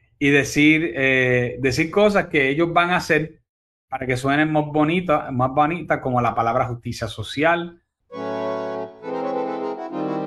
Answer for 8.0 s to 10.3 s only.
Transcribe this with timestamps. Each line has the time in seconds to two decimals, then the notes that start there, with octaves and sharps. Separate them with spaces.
8.12 A2 F#3 A3 C#4 B4 C#5
9.01 E3 G#3 C4 A4 B4
9.13 A#4 C5
9.23 B4 C#5
9.34 A4 B4
9.46 A4 B4
9.61 G#4 A#4
9.76 E4 F#4
9.90 D#3 G3 C4 D#4 F4
10.05 E4 F#4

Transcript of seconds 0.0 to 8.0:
decir, eh, decir cosas que ellos van a hacer para que suenen más bonitas, más bonitas, como la palabra justicia social,